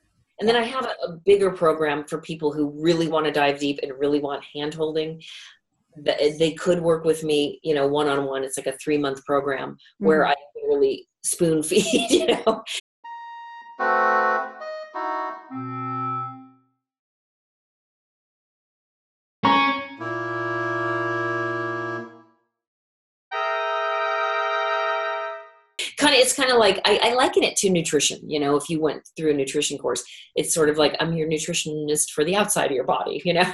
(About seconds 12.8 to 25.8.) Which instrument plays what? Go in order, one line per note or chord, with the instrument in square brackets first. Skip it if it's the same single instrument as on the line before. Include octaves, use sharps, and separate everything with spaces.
[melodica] A#5
A3 C4 F#4 B4
D#5
D#4 E4 F#4
[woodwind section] B2 C4
[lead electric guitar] C#4 [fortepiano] A#5 C#6
[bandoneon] A#2 A#3 E4
[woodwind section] G#4 A#4 E5 G5 A#5 D#6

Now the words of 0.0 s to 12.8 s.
And then I have a, a, bigger program for people who really want to dive deep and really want hand holding they could work with me, you know, one on one. It's like a three month program mm-hmm. where I really spoon feed, you know,